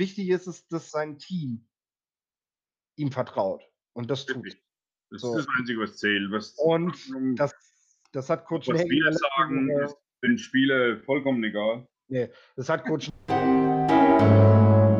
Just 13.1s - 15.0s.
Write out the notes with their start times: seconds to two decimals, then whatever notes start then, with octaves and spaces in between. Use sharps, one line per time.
13.28 D#3 C4 G4 F#5
13.88 C#4 D#4 E4 G4 A#4 E5
14.19 G#2 F#3 A3 C#4 E4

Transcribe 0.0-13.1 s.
wichtig ist, ist, dass sein Team ihm vertraut. Und das tut. Das so. ist das Einzige, was zählt. Was und das, das hat Coach was. Was sagen, äh, sind Spiele vollkommen egal. Nee, das hat Coach